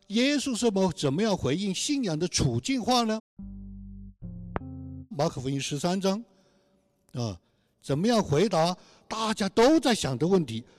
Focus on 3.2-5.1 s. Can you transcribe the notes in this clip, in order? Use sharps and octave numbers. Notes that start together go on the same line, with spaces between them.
G1 G3
E1 A2 F3
F2 C#3 C4